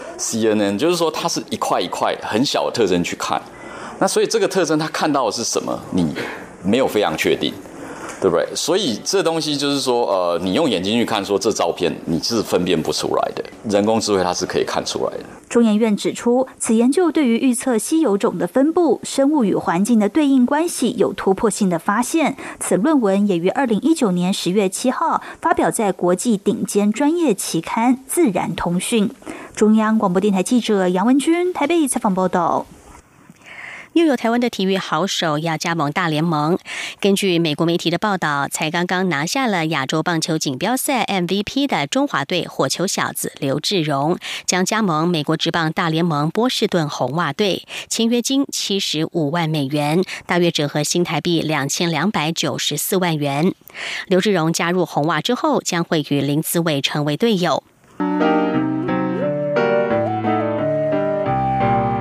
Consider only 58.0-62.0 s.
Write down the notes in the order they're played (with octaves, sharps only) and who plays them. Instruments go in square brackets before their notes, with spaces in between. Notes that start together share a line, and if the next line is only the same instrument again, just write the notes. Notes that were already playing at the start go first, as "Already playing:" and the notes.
Already playing: [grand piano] F#3 [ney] D4
[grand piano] A#3 D#4 G4 A#4
[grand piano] C3 [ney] D#4
[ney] F#4
[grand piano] F#3 C4 [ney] D#4
[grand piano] D3 [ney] D5
[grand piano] G3 A#3 F#4 A#4
[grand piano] A2 [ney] D5
[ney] F#5
[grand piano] A3 D#4 A4 [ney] F#5
[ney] D5
[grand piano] D3 [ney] D#5
[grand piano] G3 D4
[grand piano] C2 [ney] G5
[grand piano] A#2 G3